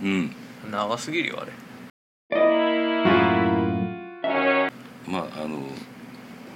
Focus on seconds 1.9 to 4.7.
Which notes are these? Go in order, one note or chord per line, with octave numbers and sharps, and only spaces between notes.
A#3 E4 D5 D#5
F#2 A2 F4 F#4 G#4
D#3 F#3 C#4 E5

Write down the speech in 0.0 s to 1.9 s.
うん。長すぎるよあれ。